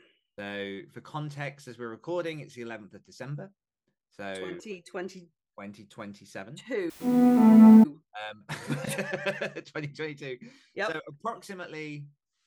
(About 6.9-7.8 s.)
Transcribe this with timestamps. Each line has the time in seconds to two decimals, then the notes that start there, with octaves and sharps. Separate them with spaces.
7.02 B3
7.37 A3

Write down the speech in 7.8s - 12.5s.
Um 2022. Yep. So approximately